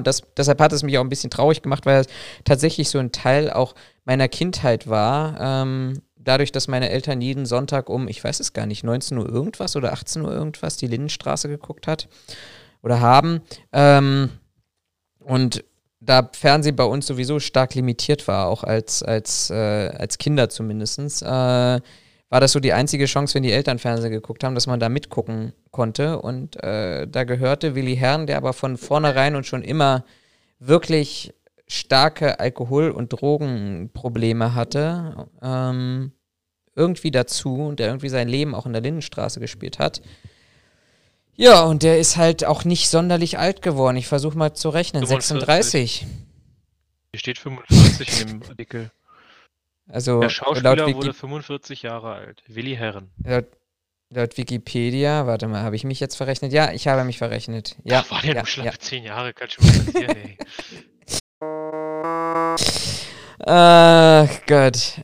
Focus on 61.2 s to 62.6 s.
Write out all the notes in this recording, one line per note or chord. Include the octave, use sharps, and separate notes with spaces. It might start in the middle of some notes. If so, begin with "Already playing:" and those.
D#3
D#3
E3
E3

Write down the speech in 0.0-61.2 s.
und das, deshalb hat es mich auch ein bisschen traurig gemacht, weil es tatsächlich so ein Teil auch meiner Kindheit war. Ähm, dadurch, dass meine Eltern jeden Sonntag um, ich weiß es gar nicht, 19 Uhr irgendwas oder 18 Uhr irgendwas die Lindenstraße geguckt hat oder haben. Ähm, und da Fernsehen bei uns sowieso stark limitiert war, auch als, als, äh, als Kinder zumindest, äh, war das so die einzige Chance, wenn die Eltern Fernsehen geguckt haben, dass man da mitgucken konnte. Und äh, da gehörte Willi Herrn, der aber von vornherein und schon immer wirklich starke Alkohol- und Drogenprobleme hatte, ähm, irgendwie dazu und der irgendwie sein Leben auch in der Lindenstraße gespielt hat. Ja, und der ist halt auch nicht sonderlich alt geworden. Ich versuche mal zu rechnen. 45. 36. Hier steht 45 in dem Artikel. Also Der laut, Schauspieler Wiki wurde 45 Jahre alt. Willi Herren. laut, laut Wikipedia, warte mal, habe ich mich jetzt verrechnet? Ja, ich habe mich verrechnet. Ja, Ach, war der ja, schlappe ja. 10 Jahre? Kann schon passieren, ey.